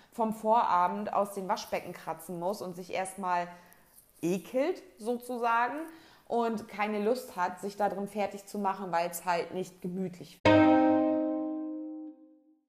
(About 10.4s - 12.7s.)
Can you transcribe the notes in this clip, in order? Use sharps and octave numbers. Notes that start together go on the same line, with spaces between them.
C4 D#4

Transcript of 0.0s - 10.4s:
vom Vorabend aus den Waschbecken kratzen muss und sich erstmal ekelt sozusagen und keine Lust hat, sich da drin fertig zu machen, weil es halt nicht gemütlich